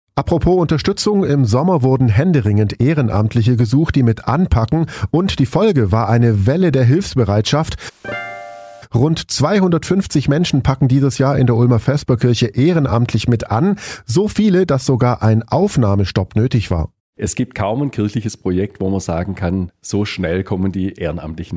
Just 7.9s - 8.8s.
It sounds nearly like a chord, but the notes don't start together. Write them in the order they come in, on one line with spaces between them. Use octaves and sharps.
G5 D5 F5